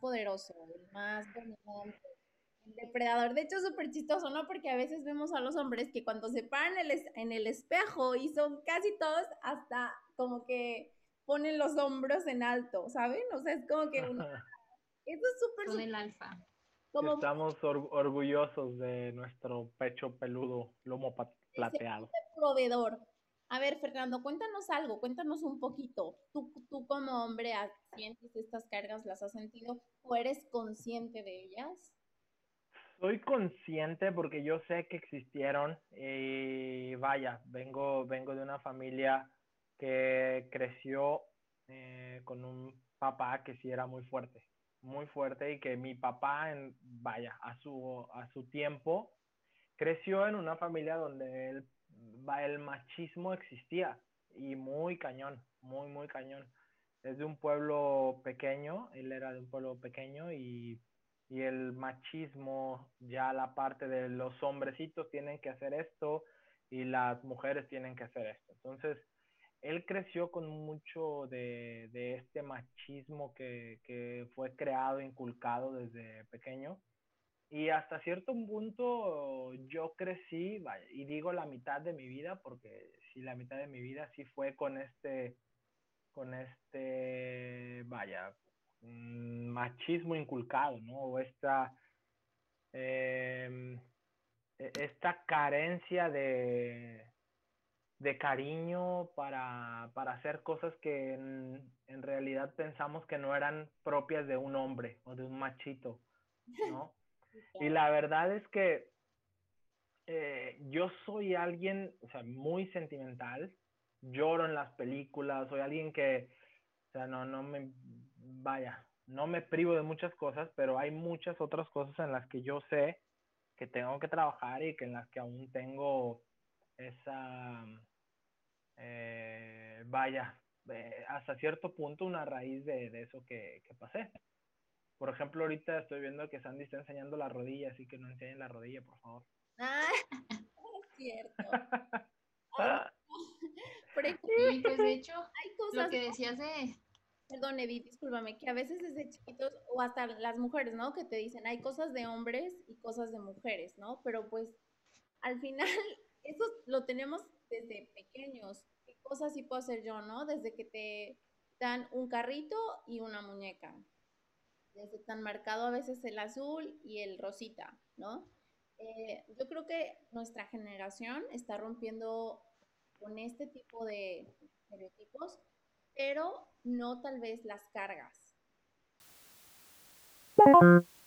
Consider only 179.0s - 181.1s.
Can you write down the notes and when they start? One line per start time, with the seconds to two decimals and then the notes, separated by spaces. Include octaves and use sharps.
180.38 G#4
180.46 C#4
180.54 F4
180.61 F3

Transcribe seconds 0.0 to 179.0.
poderoso, el más dominante, depredador. De hecho, súper chistoso, ¿no? Porque a veces vemos a los hombres que cuando se paran en el espejo y son casi todos hasta como que ponen los hombros en alto, ¿saben? O sea, es como que eso es súper... Con el alfa. Estamos orgullosos de nuestro pecho peludo, lomo plateado. proveedor. A ver, Fernando, cuéntanos algo, cuéntanos un poquito. ¿Tú, tú como hombre sientes estas cargas, las has sentido o eres consciente de ellas? Soy consciente porque yo sé que existieron y vaya, vengo, vengo de una familia que creció eh, con un papá que sí era muy fuerte, muy fuerte y que mi papá, en, vaya, a su, a su tiempo, creció en una familia donde el, el machismo existía y muy cañón, muy, muy cañón. Es de un pueblo pequeño, él era de un pueblo pequeño y, y el machismo, ya la parte de los hombrecitos tienen que hacer esto y las mujeres tienen que hacer esto. Entonces, él creció con mucho de, este machismo que, fue creado, inculcado desde pequeño. Y hasta cierto punto yo crecí, y digo la mitad de mi vida, porque sí, la mitad de mi vida sí fue con este, con este, vaya, mm, machismo inculcado, ¿no? O esta, em, e, esta carencia de, de cariño para, hacer cosas que en, realidad pensamos que no eran propias de un hombre o de un machito, ¿no? y la verdad es que eh, yo soy alguien, o sea, muy sentimental, lloro en las películas, soy alguien que, o sea, no, no me, vaya, no me privo de muchas cosas, pero hay muchas otras cosas en las que yo sé que tengo que trabajar y que en las que aún tengo esa, eh, vaya, eh, hasta cierto punto una raíz de, eso que, pasé. Por ejemplo, ahorita estoy viendo que Sandy está enseñando la rodilla, así que no enseñen la rodilla, por favor. Ah, es cierto. pues de hecho, hay cosas, lo que decías de... Perdón, Edith, discúlpame, que a veces desde chiquitos, o hasta las mujeres, ¿no? Que te dicen, hay cosas de hombres y cosas de mujeres, ¿no? Pero pues al final eso lo tenemos desde pequeños. ¿Qué cosas sí puedo hacer yo, no? Desde que te dan un carrito y una muñeca. Desde tan marcado a veces el azul y el rosita, ¿no? Eh, yo creo que nuestra generación está rompiendo con este tipo de estereotipos, pero no tal vez las cargas.